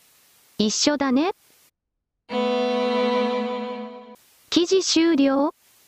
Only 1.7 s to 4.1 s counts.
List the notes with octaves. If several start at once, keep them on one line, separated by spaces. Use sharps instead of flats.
A3 B3